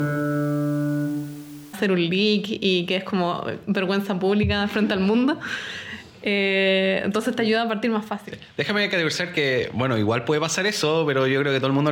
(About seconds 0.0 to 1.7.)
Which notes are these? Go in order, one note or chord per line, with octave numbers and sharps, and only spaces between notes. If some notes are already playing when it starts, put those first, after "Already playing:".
Already playing: D3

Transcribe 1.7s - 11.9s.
hacer un leak y que es como vergüenza pública frente al mundo. Eh, entonces te ayuda a partir más fácil. Déjame categorizar que, bueno, igual puede pasar eso, pero yo creo que todo el mundo